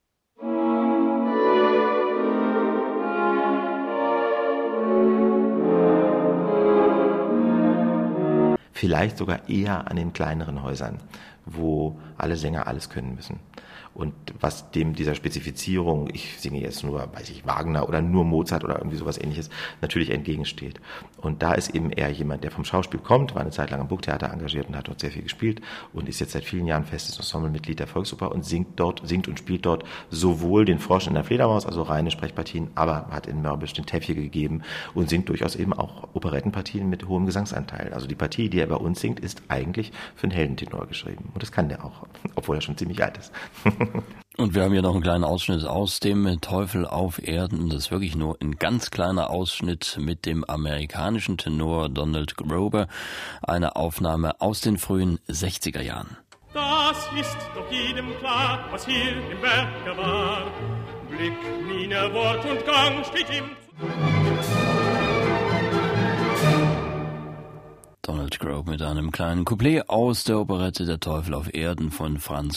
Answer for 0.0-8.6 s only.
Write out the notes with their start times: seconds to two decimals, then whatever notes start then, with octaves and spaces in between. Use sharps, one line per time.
0.40 A#3 C#4 E4
1.25 A3 D4 F#4 B4 D5
2.10 A3 C4 D#4 G4 A#4
2.96 G#3 C#4 F4
3.82 C#4 F4 A#4 D5
4.67 A3 C#4 F#4
5.53 D3 F3 G#3 C4 D#4
6.39 F3 G#3 C#4 E4 G#4
7.25 F3 A#3 D#4
8.10 D#3 F#3 A#3